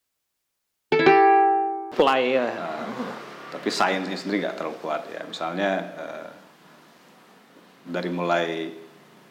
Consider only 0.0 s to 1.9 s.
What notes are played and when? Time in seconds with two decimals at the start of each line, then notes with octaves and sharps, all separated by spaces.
0.92 A4
0.99 E4
1.06 G4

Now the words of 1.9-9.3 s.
apply ya. Nah, tapi sainsnya sendiri nggak terlalu kuat ya. Misalnya eh, dari mulai